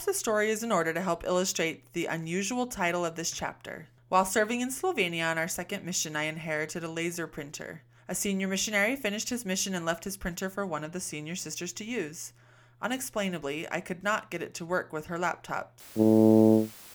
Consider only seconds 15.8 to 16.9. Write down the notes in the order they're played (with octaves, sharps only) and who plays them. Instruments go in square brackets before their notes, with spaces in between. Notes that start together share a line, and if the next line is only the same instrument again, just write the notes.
[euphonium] A2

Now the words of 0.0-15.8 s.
the story is in order to help illustrate the unusual title of this chapter. While serving in Slovenia on our second mission, I inherited a laser printer. A senior missionary finished his mission and left his printer for one of the senior sisters to use. Unexplainably, I could not get it to work with her laptop,